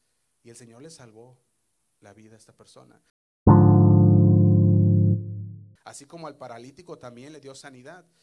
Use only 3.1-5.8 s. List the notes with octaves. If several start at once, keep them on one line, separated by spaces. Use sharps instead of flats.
G#2 D3 F3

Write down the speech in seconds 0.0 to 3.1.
y el Señor le salvó la vida a esta persona.